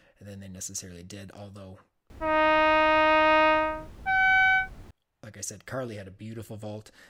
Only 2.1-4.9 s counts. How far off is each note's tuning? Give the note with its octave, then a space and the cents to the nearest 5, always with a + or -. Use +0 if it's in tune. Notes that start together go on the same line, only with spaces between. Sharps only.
D#4 +0
F#5 +45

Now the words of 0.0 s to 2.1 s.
than they necessarily did, although